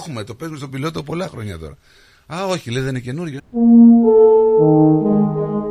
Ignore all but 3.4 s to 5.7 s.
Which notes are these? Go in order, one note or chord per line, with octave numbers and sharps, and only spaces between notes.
A#3
A4
D#3
G#3
G#3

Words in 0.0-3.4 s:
έχουμε, το παίζουμε στον πιλότο πολλά χρόνια τώρα. Α, όχι, λέει δεν είναι καινούριο.